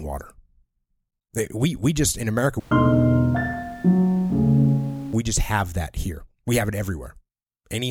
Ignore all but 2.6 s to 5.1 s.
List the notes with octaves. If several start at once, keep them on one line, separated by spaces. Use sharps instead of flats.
E1 D3 D#4 C6 F6 G7
F5 A6
F#3
D2 C#3
C#4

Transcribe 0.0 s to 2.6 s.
water. We we just in America